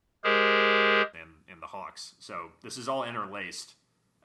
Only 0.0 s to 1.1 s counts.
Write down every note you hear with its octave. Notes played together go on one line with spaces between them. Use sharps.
G#3 G4 G#4 A#4 C5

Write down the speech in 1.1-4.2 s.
and, and the Hawks. So this is all interlaced. I